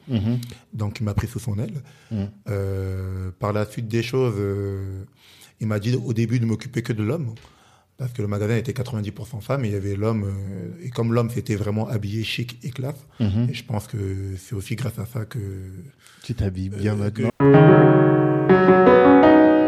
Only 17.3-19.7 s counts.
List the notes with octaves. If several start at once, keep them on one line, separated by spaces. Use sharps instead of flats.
C#3
D#3
F#3
F#3
F#3
F#3
B3
C#4
D#4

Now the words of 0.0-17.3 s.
Mhm. Donc il m'a pris sous son aile. Mhm. Euh, par la suite des choses, euh, il m'a dit au début de m'occuper que de l'homme. Parce que le magasin était 90% femme et il y avait l'homme. Euh, et comme l'homme s'était vraiment habillé chic et classe, et je pense que c'est aussi grâce à ça que... Tu t'habilles bien euh, maintenant.